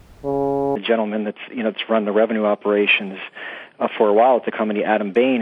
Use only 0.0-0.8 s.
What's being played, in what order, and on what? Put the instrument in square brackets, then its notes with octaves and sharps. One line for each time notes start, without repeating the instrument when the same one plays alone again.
[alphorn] C#3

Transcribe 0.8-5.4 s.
a gentleman that's you know that's run the revenue operations uh, for a while at the company, Adam Bain.